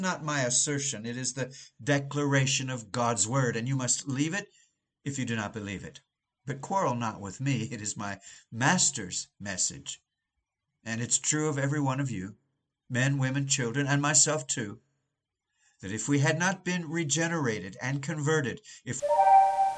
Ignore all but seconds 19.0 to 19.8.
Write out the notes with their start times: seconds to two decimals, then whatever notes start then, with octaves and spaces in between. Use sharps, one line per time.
19.02 D5
19.10 A#5
19.17 G5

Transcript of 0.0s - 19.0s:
not my assertion, it is the declaration of God's word, and you must leave it if you do not believe it. But quarrel not with me, it is my Master's message. And it's true of every one of you, men, women, children, and myself too, that if we had not been regenerated and converted, if